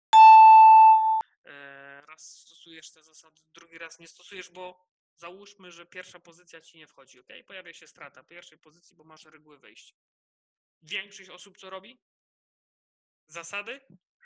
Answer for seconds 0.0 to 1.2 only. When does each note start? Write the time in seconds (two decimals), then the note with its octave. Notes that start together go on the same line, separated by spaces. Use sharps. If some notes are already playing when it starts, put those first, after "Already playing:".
0.13 A5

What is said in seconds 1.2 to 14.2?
e, raz stosujesz te zasady, drugi raz nie stosujesz, bo załóżmy, że pierwsza pozycja ci nie wchodzi, ok? Pojawia się strata pierwszej pozycji, bo masz reguły wejścia. Większość osób co robi? Zasady?